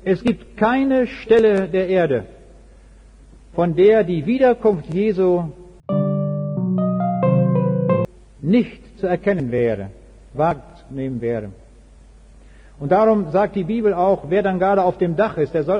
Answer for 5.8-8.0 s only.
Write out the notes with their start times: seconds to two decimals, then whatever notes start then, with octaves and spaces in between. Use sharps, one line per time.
5.89 D3 G3 D5
6.56 B2 F#3
6.78 D#5
7.00 F5
7.23 C3 D#3 F#3 C5
7.55 B4
7.89 A2 F3 G#3 C5